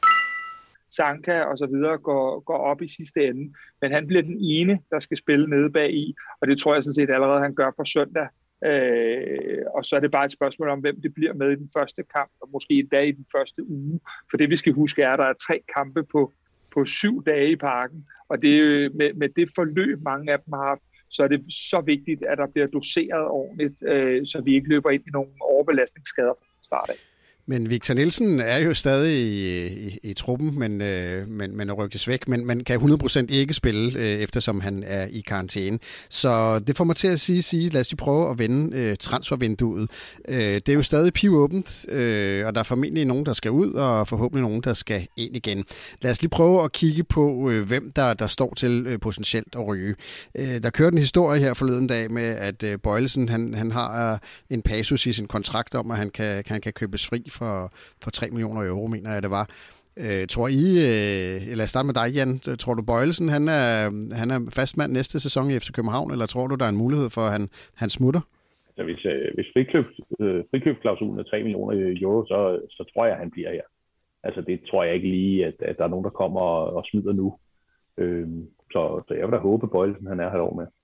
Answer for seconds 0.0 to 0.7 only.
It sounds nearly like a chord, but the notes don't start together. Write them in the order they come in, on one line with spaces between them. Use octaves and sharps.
E6 B6 F7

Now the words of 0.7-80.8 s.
Sanka og så videre går, går op i sidste ende. Men han bliver den ene, der skal spille nede bag i, og det tror jeg sådan set allerede, han gør for søndag. Øh, og så er det bare et spørgsmål om, hvem det bliver med i den første kamp, og måske endda i den første uge. For det vi skal huske er, at der er tre kampe på, på syv dage i parken, og det, med, med det forløb, mange af dem har haft, så er det så vigtigt, at der bliver doseret ordentligt, øh, så vi ikke løber ind i nogle overbelastningsskader fra start af. Men Victor Nielsen er jo stadig i, i, i truppen, men, øh, men, men er rykket væk, men man kan 100% ikke spille, øh, eftersom han er i karantæne. Så det får mig til at sige, sige lad os lige prøve at vende øh, transfervinduet. Øh, det er jo stadig pivåbent, øh, og der er formentlig nogen, der skal ud, og forhåbentlig nogen, der skal ind igen. Lad os lige prøve at kigge på, øh, hvem der, der står til øh, potentielt at ryge. Øh, der kørte en historie her forleden dag med, at øh, Bøjlesen han, han har øh, en passus i sin kontrakt om, at han kan, han kan købes fri for, for 3 millioner euro, mener jeg det var. Øh, tror I, øh, lad os starte med dig, Jan. Øh, tror du, Bøjelsen han er, han er fastmand næste sæson i FC København, eller tror du, der er en mulighed for, at han, han smutter? Altså, hvis, øh, hvis frikøb, øh, frikøbsklausulen er 3 millioner øh, euro, så, så tror jeg, han bliver her. Altså, det tror jeg ikke lige, at, at der er nogen, der kommer og, og smider nu. Øh, så, så jeg vil da håbe, at Bøjelsen han er her år med.